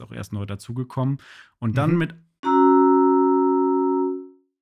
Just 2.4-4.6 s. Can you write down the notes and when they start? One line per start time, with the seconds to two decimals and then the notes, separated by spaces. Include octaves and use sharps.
2.43 C#4 F#4 A#5 E6